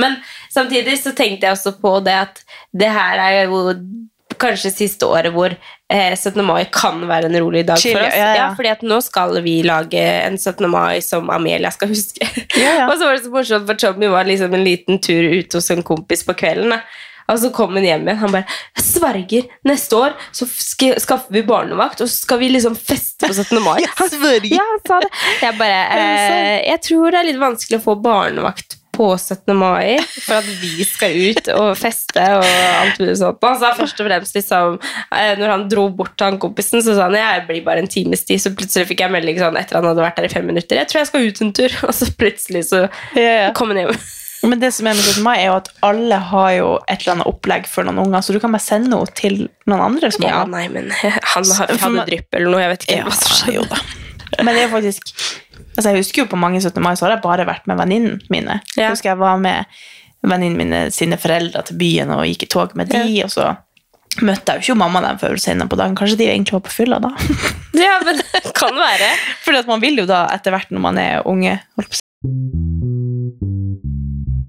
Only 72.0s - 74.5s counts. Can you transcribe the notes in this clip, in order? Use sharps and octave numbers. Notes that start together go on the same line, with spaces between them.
C3
E2
B2
G2
C#2
C2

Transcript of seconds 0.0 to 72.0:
Men samtidig så tenkte jeg også på det at det her er jo kanskje siste året hvor eh, 17. mai kan være en rolig dag Chill, for oss. ja, fordi at nå skal vi lage en 17. mai som Amelia skal huske. Og så var det så morsomt, for Tommy var liksom en liten tur ute hos en kompis på kvelden. Da. Og så kom han hjem igjen. Han bare 'Jeg sverger, neste år så skaffer vi barnevakt, og så skal vi liksom feste på 17. mai'. Han. Ja, han sa det. Jeg bare eh, Jeg tror det er litt vanskelig å få barnevakt på 17. mai for at vi skal ut og feste og alt mulig sånt. Han sa først og fremst liksom eh, Når han dro bort til han kompisen, så sa han jeg blir bare en times tid. Så plutselig fikk jeg melding sånn etter han hadde vært der i fem minutter. Jeg tror jeg skal ut en tur. Og så plutselig så kom han hjem. Men det som er med 17. mai, er jo at alle har jo et eller annet opplegg for noen unger, så du kan bare sende noe til noen andre små Ja, nei, men han har- hadde drypp eller noe. Jeg vet ikke Ja, hva som skjedde. Men det er faktisk altså Jeg husker jo på mange 17. mai så har jeg bare vært med venninnene mine. Ja. Jeg husker jeg var med venninnene mine sine foreldre til byen og gikk i tog med de, og så møtte jeg jo ikke mamma dem før senere på dagen. Kanskje de egentlig var på fylla da? Ja, men det kan være. Fordi at man vil jo da etter hvert når man er unge, holdt på å